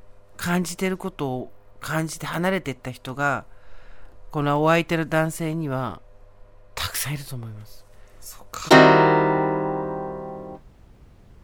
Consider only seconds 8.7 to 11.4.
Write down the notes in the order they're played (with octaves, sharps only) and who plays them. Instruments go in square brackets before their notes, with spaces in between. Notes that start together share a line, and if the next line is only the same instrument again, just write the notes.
[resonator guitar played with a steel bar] D#3 G3 C4 E4 F#4 A#4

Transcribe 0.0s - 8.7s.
感じてることを感じて離れていった人が、このお相手の男性にはたくさんいると思います。そっか。